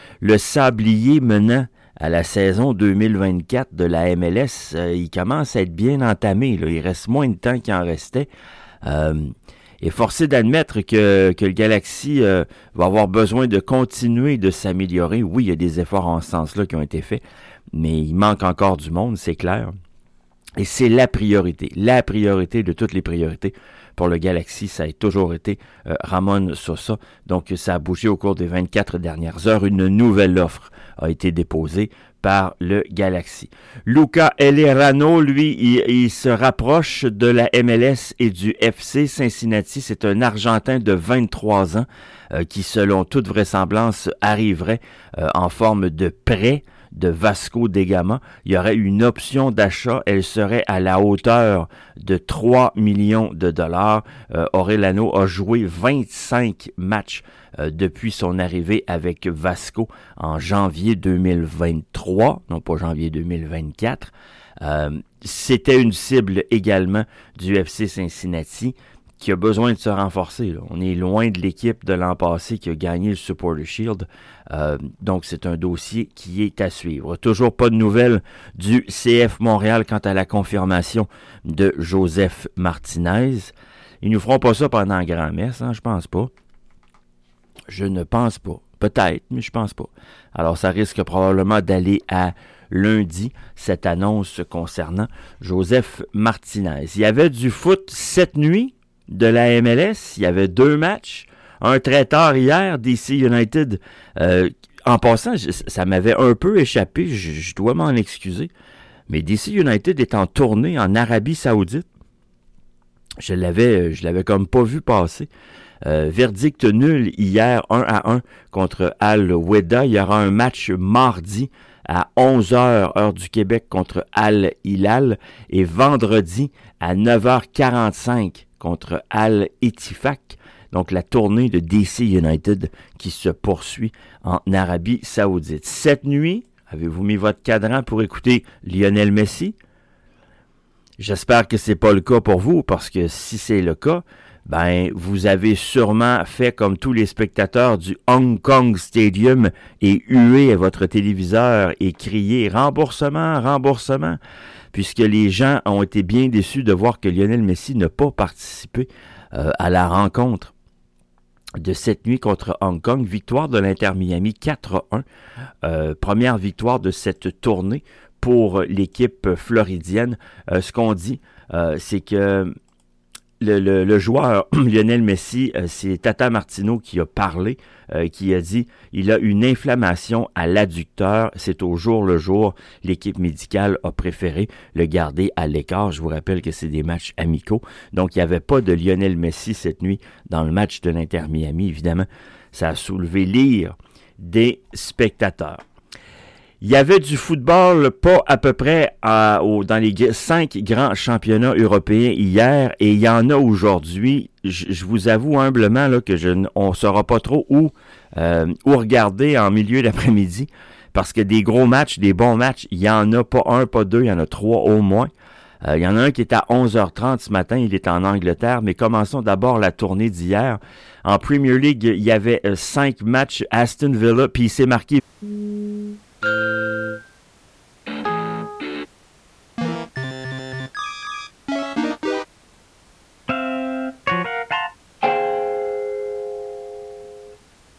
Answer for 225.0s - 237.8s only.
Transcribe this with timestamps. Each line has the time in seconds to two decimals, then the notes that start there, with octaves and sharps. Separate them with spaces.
225.23 G#3
226.23 A2 C5 F6 G6
227.87 A3 D4 B4
228.05 A2 E3 G#4
228.61 D4 F#4 A4
229.58 E3 A#3
229.96 C3 A6
230.75 D6 D#6 G#6
231.48 C#4 E5
231.76 A#3 D4 D#4
232.03 D#4 G4 B4
233.29 C4 E5 F5
234.07 F3 F#4 C#5
234.24 A#4 F5 F#5
234.51 F5 F#5 A5 A#5 C6
235.03 G#4 C5 F5 G5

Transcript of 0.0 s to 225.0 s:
le sablier menant à la saison 2024 de la MLS, euh, il commence à être bien entamé. Il reste moins de temps qu'il en restait. Euh, et forcé d'admettre que, que, le Galaxy euh, va avoir besoin de continuer de s'améliorer. Oui, il y a des efforts en ce sens-là qui ont été faits, mais il manque encore du monde, c'est clair. Et c'est la priorité, la priorité de toutes les priorités pour le Galaxy, ça a toujours été euh, Ramon Sosa. Donc, ça a bougé au cours des 24 dernières heures. Une nouvelle offre a été déposée par le Galaxy. Luca Elerano, lui, il, se rapproche de la MLS et du FC Cincinnati. C'est un Argentin de 23 ans euh, qui, selon toute vraisemblance, arriverait euh, en forme de prêt de Vasco de Gama. Il y aurait une option d'achat. Elle serait à la hauteur de 3 millions de dollars. Euh, Aurelano a joué 25 matchs euh, depuis son arrivée avec Vasco en janvier 2023, non pas janvier 2024. Euh, C'était une cible également du FC Cincinnati qui a besoin de se renforcer. On est loin de l'équipe de l'an passé qui a gagné le Supporter Shield. Euh, donc, c'est un dossier qui est à suivre. Toujours pas de nouvelles du CF Montréal quant à la confirmation de Joseph Martinez. Ils nous feront pas ça pendant grand-messe, hein, je pense pas. Je ne pense pas. Peut-être, mais je pense pas. Alors, ça risque probablement d'aller à lundi, cette annonce concernant Joseph Martinez. Il y avait du foot cette nuit de la MLS. Il y avait deux matchs. Un très tard hier, DC United. Euh, en passant, ça m'avait un peu échappé, je, dois m'en excuser. Mais DC United est en tournée en Arabie Saoudite. Je l'avais, je l'avais comme pas vu passer. Euh, verdict nul hier 1 à 1 contre Al Weda. Il y aura un match mardi à 11h heure du Québec contre Al Hilal et vendredi à 9h45 contre Al Etifak. Donc la tournée de DC United qui se poursuit en Arabie Saoudite. Cette nuit, avez-vous mis votre cadran pour écouter Lionel Messi? J'espère que c'est pas le cas pour vous, parce que si c'est le cas, ben, vous avez sûrement fait comme tous les spectateurs du Hong Kong Stadium et hué à votre téléviseur et crié remboursement, remboursement puisque les gens ont été bien déçus de voir que Lionel Messi n'a pas participé euh, à la rencontre de cette nuit contre Hong Kong. Victoire de l'Inter Miami 4-1. Euh, première victoire de cette tournée pour l'équipe floridienne. Euh, ce qu'on dit, c'est que le, joueur Lionel Messi, euh, c'est Tata Martino qui a parlé, euh, qui a dit il a une inflammation à l'adducteur, c'est au jour le jour. L'équipe médicale a préféré le garder à l'écart. Je vous rappelle que c'est des matchs amicaux, donc il n'y avait pas de Lionel Messi cette nuit dans le match de l'Inter Miami. Évidemment, ça a soulevé l'ire des spectateurs. Il y avait du football pas à peu près dans les cinq grands championnats européens hier et il y en a aujourd'hui. Je, vous avoue humblement là, que je, on ne saura pas trop où, euh, où regarder en milieu d'après-midi parce que des gros matchs, des bons matchs, il y en a pas un, pas deux, il y en a trois au moins. Euh, il y en a un qui est à 11h30 ce matin, il est en Angleterre, mais commençons d'abord la tournée d'hier. En Premier League, il y avait euh, cinq matchs Aston Villa, puis il s'est marqué